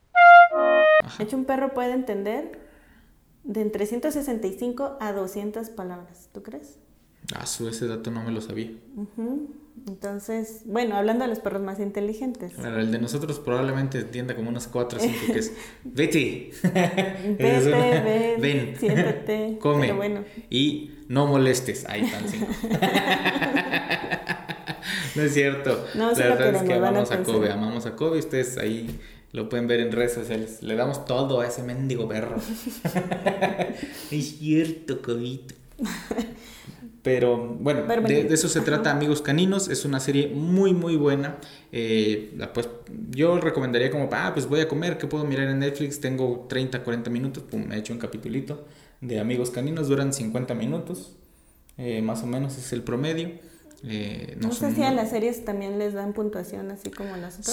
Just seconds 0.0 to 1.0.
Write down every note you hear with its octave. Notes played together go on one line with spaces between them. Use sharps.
F5
A#3 C#4 F4 D#5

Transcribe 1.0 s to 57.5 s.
De hecho, un perro puede entender de entre 165 a 200 palabras, ¿tú crees? Ah, su ese dato no me lo sabía. Entonces, bueno, hablando de los perros más inteligentes. el de nosotros probablemente entienda como unas 4 o 5 que es Betty. Vete, ven, siéntate, come y no molestes. Ahí están no es cierto. No, La verdad es que amamos a, Kobe, amamos a Kobe. Ustedes ahí lo pueden ver en redes sociales. Le damos todo a ese mendigo perro. es cierto, Kobito. Pero bueno, de, eso se trata Amigos Caninos. Es una serie muy, muy buena. Eh, pues, yo recomendaría como, ah, pues voy a comer, ¿qué puedo mirar en Netflix? Tengo 30, 40 minutos, pum, me he hecho un capitulito de Amigos Caninos. Duran 50 minutos, eh, más o menos es el promedio. Eh, no, sé si a las series también les dan puntuación así como las otras.